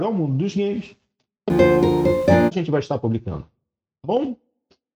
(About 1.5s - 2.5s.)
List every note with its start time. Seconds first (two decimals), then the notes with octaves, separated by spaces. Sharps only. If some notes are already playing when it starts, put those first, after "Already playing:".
Already playing: D2 D3 F3 A#3 D4
1.59 C5
1.83 A#4
2.05 C5
2.28 A#2 F3 A#3 D4 D5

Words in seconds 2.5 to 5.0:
gente vai estar publicando. Tá bom?